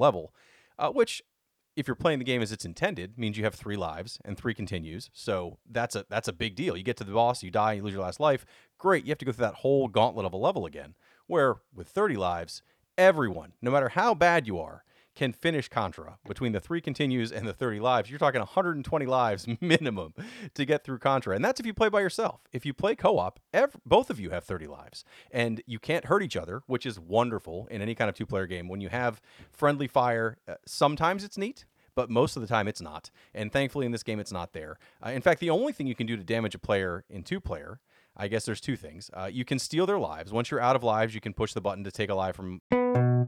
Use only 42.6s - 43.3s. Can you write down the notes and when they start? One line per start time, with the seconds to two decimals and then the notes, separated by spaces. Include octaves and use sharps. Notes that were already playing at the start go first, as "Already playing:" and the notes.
42.72 B3
42.95 B2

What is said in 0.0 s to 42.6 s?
level. Uh, which if you're playing the game as it's intended, means you have three lives and three continues. So that's a that's a big deal. You get to the boss, you die, you lose your last life. Great, you have to go through that whole gauntlet of a level again. Where with 30 lives, everyone, no matter how bad you are, can finish Contra between the three continues and the 30 lives. You're talking 120 lives minimum to get through Contra. And that's if you play by yourself. If you play co op, both of you have 30 lives. And you can't hurt each other, which is wonderful in any kind of two player game. When you have friendly fire, uh, sometimes it's neat. But most of the time, it's not. And thankfully, in this game, it's not there. Uh, in fact, the only thing you can do to damage a player in two player I guess there's two things. Uh, you can steal their lives. Once you're out of lives, you can push the button to take a life from